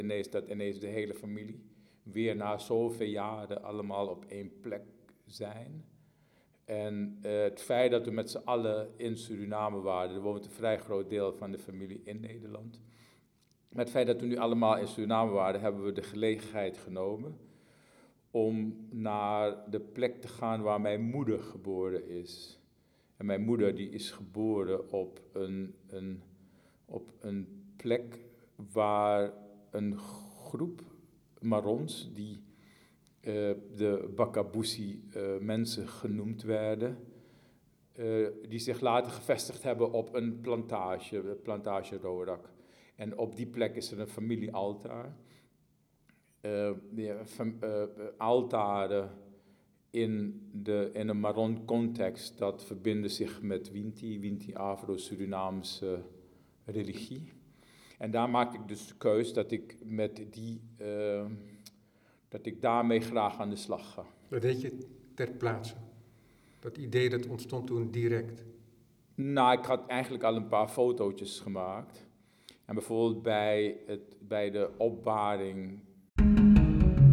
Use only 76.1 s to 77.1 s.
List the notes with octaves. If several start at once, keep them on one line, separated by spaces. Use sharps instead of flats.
G#3
G#3
D#3
F#3
C#3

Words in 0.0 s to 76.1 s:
ineens, dat ineens de hele familie weer na zoveel jaren allemaal op één plek zijn. En uh, het feit dat we met z'n allen in Suriname waren, er woont een vrij groot deel van de familie in Nederland. Met het feit dat we nu allemaal in Suriname waren, hebben we de gelegenheid genomen om naar de plek te gaan waar mijn moeder geboren is. En mijn moeder die is geboren op een, een, op een plek waar een groep Marons, die de Bakabusi uh, mensen genoemd werden, uh, die zich later gevestigd hebben op een plantage, plantage Rorak. En op die plek is er een familiealtaar. altaren in, de, in een Maron context, dat verbinden zich met Winti, Winti Afro-Surinaamse religie. En daar maak ik dus de keus dat ik met die, dat ik daarmee graag aan de slag ga. Dat deed je ter plaatse? Dat idee dat ontstond toen direct? Nou, ik had eigenlijk al een paar fotootjes gemaakt. En bijvoorbeeld bij, het, bij de opbaring,